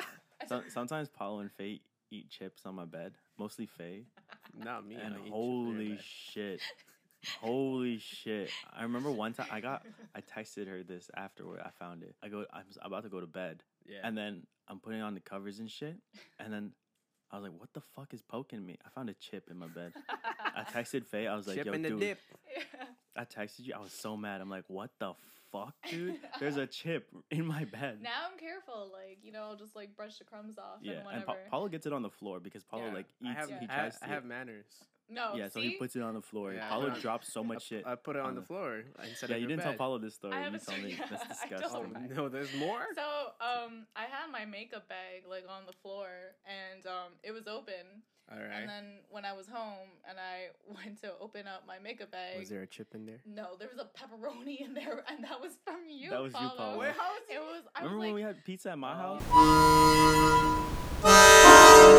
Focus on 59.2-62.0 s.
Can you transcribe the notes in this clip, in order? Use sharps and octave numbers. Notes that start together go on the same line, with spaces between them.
D#3 B5
G3 A4 D#5
D3 D#4 F4